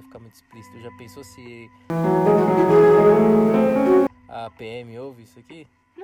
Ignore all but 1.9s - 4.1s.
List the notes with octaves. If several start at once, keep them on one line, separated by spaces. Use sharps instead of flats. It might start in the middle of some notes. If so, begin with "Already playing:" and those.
Already playing: E3
F#3
G#3 G#4
F#4
F#3
E4
E3 G#4
F#3
G#3
A3
A3
C4
C#4
F#4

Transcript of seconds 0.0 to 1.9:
ficar muito explícito. Já pensou se